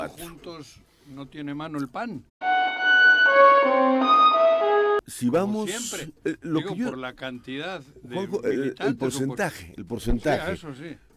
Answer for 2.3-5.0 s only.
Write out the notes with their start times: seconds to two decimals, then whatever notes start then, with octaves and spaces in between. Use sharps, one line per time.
2.43 F#5
2.79 F#6
3.29 C#5
3.66 C4
4.05 D#6
4.35 E5
4.64 G#4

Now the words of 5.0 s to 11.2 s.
Si como vamos, Siempre. eh, lo Digo, que yo- por la cantidad de. Juanjo, el- porcentaje, el porcentaje. eso sí.